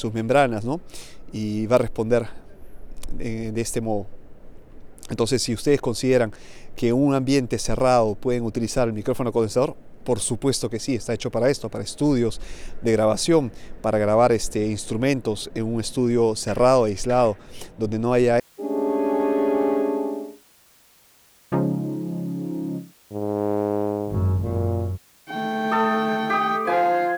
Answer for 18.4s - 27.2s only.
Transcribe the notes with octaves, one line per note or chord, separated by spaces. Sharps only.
G#3 A3 C#4 D4 G4 G#4
C#3 F3 G#3 C#4 D#4
G#2
G#1 F#2
F#2 A#2
A3 G5
A4 D#6
G4 D#6
F3 F4 C5 G#5